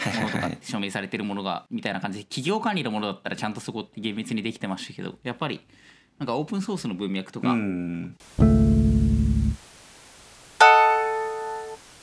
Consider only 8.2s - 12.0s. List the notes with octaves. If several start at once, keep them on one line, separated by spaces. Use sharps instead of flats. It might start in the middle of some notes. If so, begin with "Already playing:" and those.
G#1 C#2 A3
A4 D#5 F#5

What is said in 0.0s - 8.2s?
のとか署名されてるものが、みたいな感じで、企業管理のものだったらちゃんとそこって厳密にできてましたけど、やっぱり、なんかオープンソースの文脈とうかん。